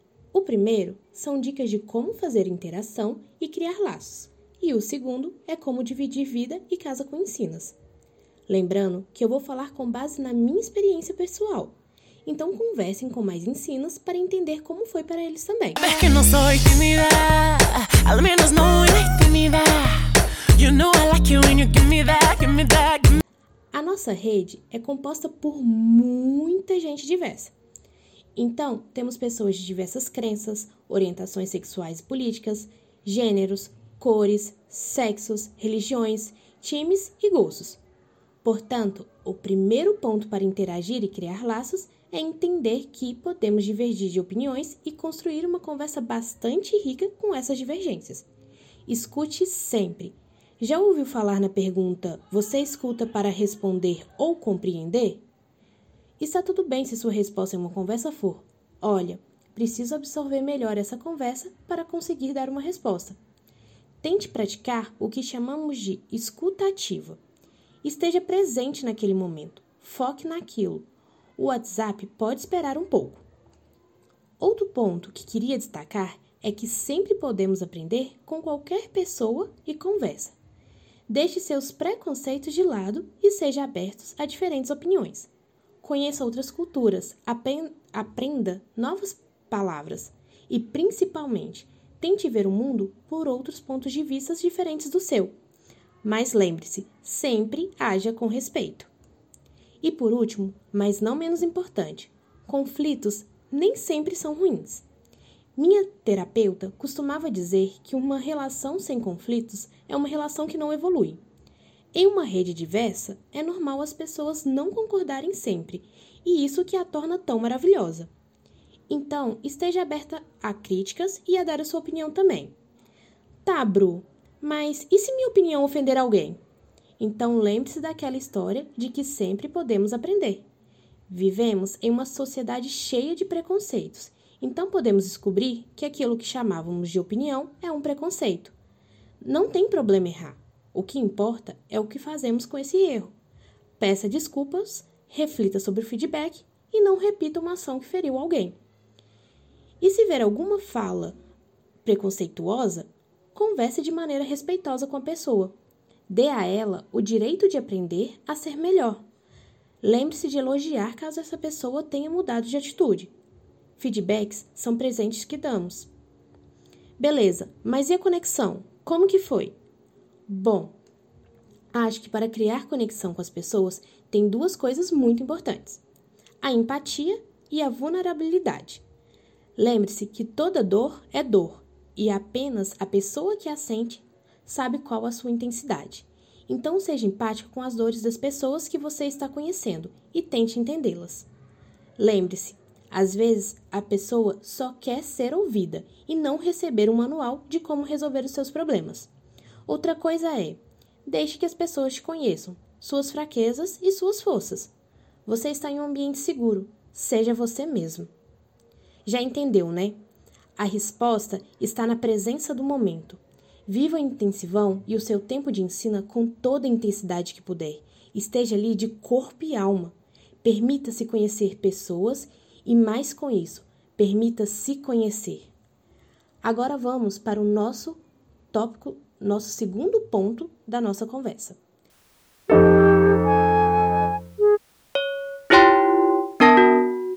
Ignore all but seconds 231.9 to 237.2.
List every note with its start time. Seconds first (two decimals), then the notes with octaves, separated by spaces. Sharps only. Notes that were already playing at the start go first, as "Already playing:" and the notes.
232.50 F2 D#4 G4 A4
233.25 G#5
234.39 G#4
234.95 C#5
235.50 E4 F4 G4 C#5 G5 C6
236.40 B3 D4 A#4 A5 A#6
236.57 F#4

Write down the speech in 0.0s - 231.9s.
O primeiro são dicas de como fazer interação e criar laços, e o segundo é como dividir vida e casa com ensinas. Lembrando que eu vou falar com base na minha experiência pessoal. Então conversem com mais ensinas para entender como foi para eles também. me... A nossa rede é composta por muita gente diversa. Então, temos pessoas de diversas crenças, orientações sexuais e políticas, gêneros, cores, sexos, religiões, times e gostos. Portanto, o primeiro ponto para interagir e criar laços é entender que podemos divergir de opiniões e construir uma conversa bastante rica com essas divergências. Escute sempre. Já ouviu falar na pergunta: você escuta para responder ou compreender? Está tudo bem se sua resposta em uma conversa for: olha, preciso absorver melhor essa conversa para conseguir dar uma resposta. Tente praticar o que chamamos de escuta ativa Esteja presente naquele momento. Foque naquilo. O WhatsApp pode esperar um pouco. Outro ponto que queria destacar é que sempre podemos aprender com qualquer pessoa e conversa. Deixe seus preconceitos de lado e seja aberto a diferentes opiniões. Conheça outras culturas, aprenda novas palavras e, principalmente, tente ver o mundo por outros pontos de vista diferentes do seu. Mas lembre-se, sempre haja com respeito. E por último, mas não menos importante, conflitos nem sempre são ruins. Minha terapeuta costumava dizer que uma relação sem conflitos é uma relação que não evolui. Em uma rede diversa, é normal as pessoas não concordarem sempre, e isso que a torna tão maravilhosa. Então, esteja aberta a críticas e a dar a sua opinião também. Tá, Bru, mas e se minha opinião ofender alguém? Então lembre-se daquela história de que sempre podemos aprender. Vivemos em uma sociedade cheia de preconceitos, então podemos descobrir que aquilo que chamávamos de opinião é um preconceito. Não tem problema errar. O que importa é o que fazemos com esse erro. Peça desculpas, reflita sobre o feedback e não repita uma ação que feriu alguém. E se ver alguma fala preconceituosa, converse de maneira respeitosa com a pessoa. Dê a ela o direito de aprender a ser melhor. Lembre-se de elogiar caso essa pessoa tenha mudado de atitude. Feedbacks são presentes que damos. Beleza, mas e a conexão? Como que foi? Bom, acho que para criar conexão com as pessoas tem duas coisas muito importantes: a empatia e a vulnerabilidade. Lembre-se que toda dor é dor e apenas a pessoa que a sente sabe qual a sua intensidade. Então, seja empático com as dores das pessoas que você está conhecendo e tente entendê-las. Lembre-se, às vezes a pessoa só quer ser ouvida e não receber um manual de como resolver os seus problemas. Outra coisa é: deixe que as pessoas te conheçam, suas fraquezas e suas forças. Você está em um ambiente seguro, seja você mesmo. Já entendeu, né? A resposta está na presença do momento. Viva o intensivão e o seu tempo de ensino com toda a intensidade que puder. Esteja ali de corpo e alma. Permita-se conhecer pessoas e, mais com isso, permita-se conhecer. Agora vamos para o nosso tópico, nosso segundo ponto da nossa conversa: